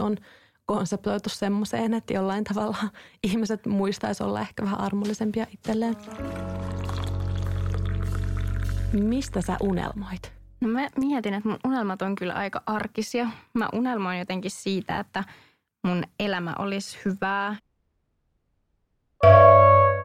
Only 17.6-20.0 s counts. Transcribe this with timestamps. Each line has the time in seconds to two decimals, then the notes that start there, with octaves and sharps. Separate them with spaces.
19.23 G2 C#5 E5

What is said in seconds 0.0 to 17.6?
on konseptoitu semmoiseen, että jollain tavalla ihmiset muistaisi olla ehkä vähän armollisempia itselleen. Mistä sä unelmoit? No mä mietin, että mun unelmat on kyllä aika arkisia. Mä unelmoin jotenkin siitä, että– mun elämä olisi hyvää,